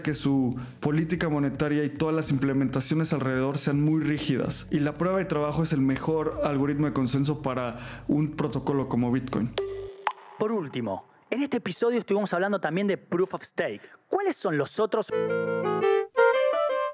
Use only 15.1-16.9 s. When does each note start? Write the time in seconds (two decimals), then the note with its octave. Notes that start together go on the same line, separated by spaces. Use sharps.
15.11 A2 E3 A4 B4
15.28 A#4 C5
15.45 A#4 C5
15.63 F#4 G#4
15.81 G4 A4
16.17 A#4 C5
16.34 C5 D5
16.52 D5 E5
16.69 C5 D5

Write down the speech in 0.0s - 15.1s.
que su política monetaria y todas las implementaciones alrededor sean muy rígidas. Y la prueba de trabajo es el mejor algoritmo de consenso para un protocolo como Bitcoin. Por último, en este episodio estuvimos hablando también de Proof of Stake. ¿Cuáles son los otros